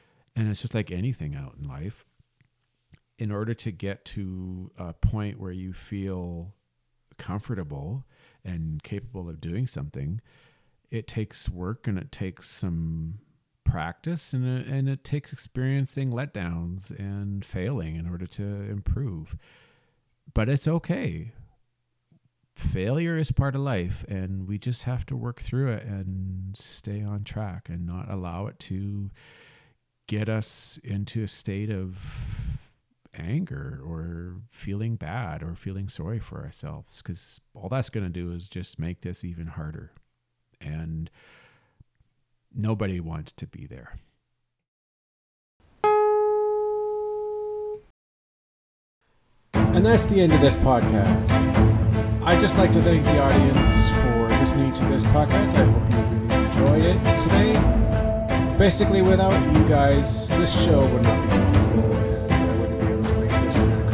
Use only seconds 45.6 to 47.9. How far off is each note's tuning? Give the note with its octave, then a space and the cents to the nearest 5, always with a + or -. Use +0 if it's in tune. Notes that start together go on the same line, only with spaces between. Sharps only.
G#4 +25